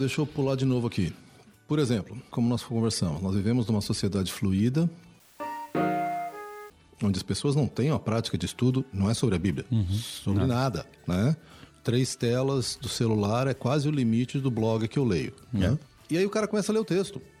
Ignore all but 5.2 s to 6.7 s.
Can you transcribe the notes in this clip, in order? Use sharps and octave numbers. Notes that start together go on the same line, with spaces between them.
D4 A#5
D#3 F#3 D#4 F5
G#4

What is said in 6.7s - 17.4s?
onde as pessoas não têm uma prática de estudo, não é sobre a Bíblia, uhum. sobre nada, né? Três telas do celular é quase o limite do blog que eu leio, né? É. E aí o cara começa a ler o texto.